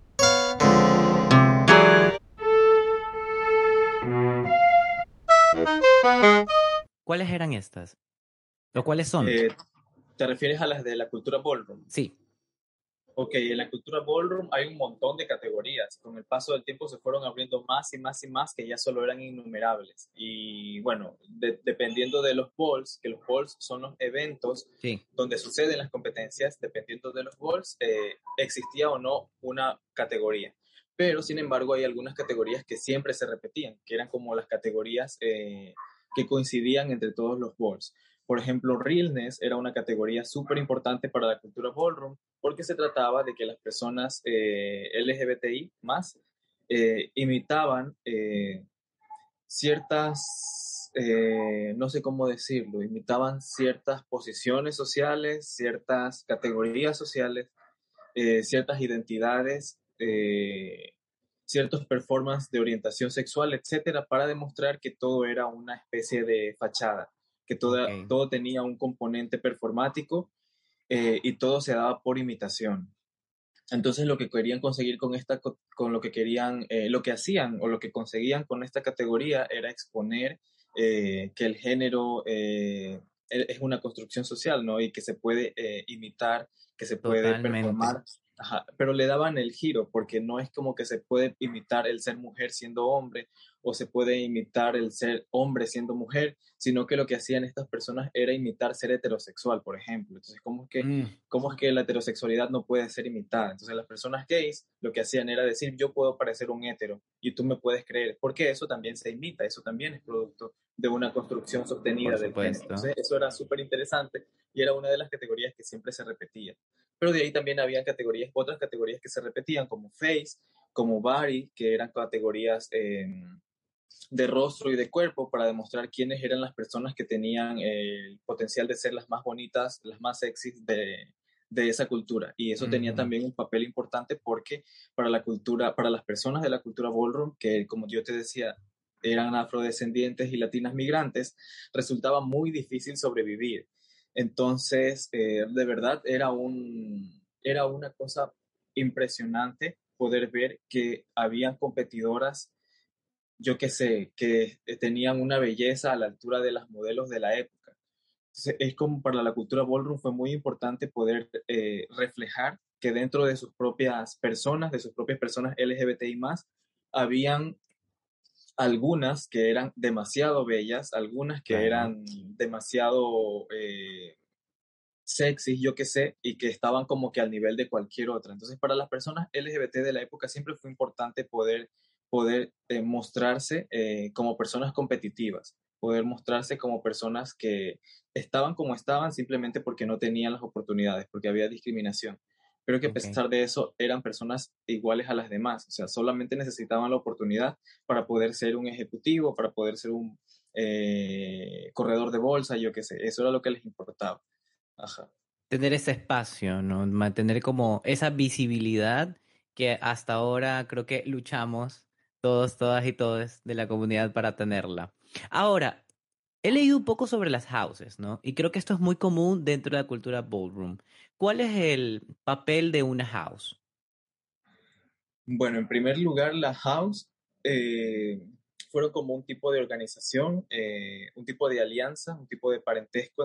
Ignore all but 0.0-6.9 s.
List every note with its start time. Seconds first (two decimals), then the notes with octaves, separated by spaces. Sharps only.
0.19 B3 C#5 F5
0.60 C#2 D3 F3 C4
1.31 C3
1.68 E3 F#3 G4 G#4 A#4 D5
2.40 A4
3.16 A4
4.07 B2
4.48 F5
5.29 E5
5.53 E2
5.65 D#4
5.81 C5
6.03 B3
6.22 G#3
6.48 D#5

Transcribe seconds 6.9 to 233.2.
¿Cuáles eran estas? ¿O cuáles son? Eh, ¿Te refieres a las de la cultura ballroom? Sí. Ok, en la cultura ballroom hay un montón de categorías. Con el paso del tiempo se fueron abriendo más y más y más que ya solo eran innumerables. Y bueno, dependiendo de los balls, que los balls son los eventos donde suceden las competencias, dependiendo de los balls, eh, existía o no una categoría. Pero, sin embargo, hay algunas categorías que siempre se repetían, que eran como las categorías eh, que coincidían entre todos los balls. Por ejemplo, realness era una categoría súper importante para la cultura ballroom porque se trataba de que las personas eh, LGBTI más eh, imitaban eh, ciertas, no sé cómo decirlo, imitaban ciertas posiciones sociales, ciertas categorías sociales, ciertas identidades, ciertos performances de orientación sexual, etcétera, para demostrar que todo era una especie de fachada que todo, todo tenía un componente performático eh, y todo se daba por imitación. Entonces lo que querían conseguir con esta, con lo que querían, eh, lo que hacían o lo que conseguían con esta categoría era exponer eh, que el género e-, es una construcción social, ¿no? Y que se puede imitar, que se puede performar pero le daban el giro, porque no es como que se puede imitar el ser mujer siendo hombre o se puede imitar el ser hombre siendo mujer, sino que lo que hacían estas personas era imitar ser heterosexual, por ejemplo. Entonces, ¿cómo es que, mm. ¿cómo es que la heterosexualidad no puede ser imitada? Entonces, las personas gays lo que hacían era decir, yo puedo parecer un hetero y tú me puedes creer, porque eso también se imita, eso también es producto de una construcción sostenida del género. Entonces, eso era súper interesante y era una de las categorías que siempre se repetía pero de ahí también había categorías, otras categorías que se repetían, como face, como body, que eran categorías em, de rostro y de cuerpo para demostrar quiénes eran las personas que tenían el potencial de ser las más bonitas, las más sexy de, de esa cultura. Y eso tenía también un papel importante porque para la cultura, para las personas de la cultura ballroom, que como yo te decía, eran afrodescendientes y latinas migrantes, resultaba muy difícil sobrevivir. Entonces, eh, de verdad, era, un, era una cosa impresionante poder ver que habían competidoras, yo qué sé, que tenían una belleza a la altura de las modelos de la época. es como para la cultura ballroom fue muy importante poder eh, reflejar que dentro de sus propias personas, de sus propias personas LGBTI más, habían algunas que eran demasiado bellas, algunas que eran demasiado eh, sexy, yo qué sé, y que estaban como que al nivel de cualquier otra. Entonces, para las personas LGBT de la época siempre fue importante poder, poder eh, mostrarse eh, como personas competitivas, poder mostrarse como personas que estaban como estaban simplemente porque no tenían las oportunidades, porque había discriminación pero que a pesar de eso eran personas iguales a las demás, o sea, solamente necesitaban la oportunidad para poder ser un ejecutivo, para poder ser un eh, corredor de bolsa, yo qué sé, eso era lo que les importaba. Ajá. Tener ese espacio, ¿no? Mantener como esa visibilidad que hasta ahora creo que luchamos todos, todas y todos de la comunidad para tenerla. Ahora, He leído un poco sobre las houses, ¿no? Y creo que esto es muy común dentro de la cultura ballroom. ¿Cuál es el papel de una house? Bueno, en primer lugar, la house eh, fueron como un tipo de organización, eh, un tipo de alianza, un tipo de parentesco